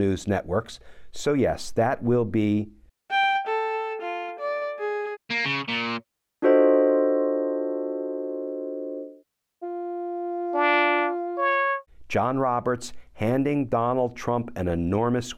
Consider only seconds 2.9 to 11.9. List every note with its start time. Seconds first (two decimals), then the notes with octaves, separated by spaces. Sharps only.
3.10 G5
3.47 A4
4.01 F4
4.39 D5
4.79 G#4
5.30 A#3
5.45 C#3
5.68 A#2
6.42 D4 F4 F#4 A4 C5 D#5
9.63 F4
10.54 D4
11.37 C#5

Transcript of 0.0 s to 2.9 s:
news networks. So, yes, that will be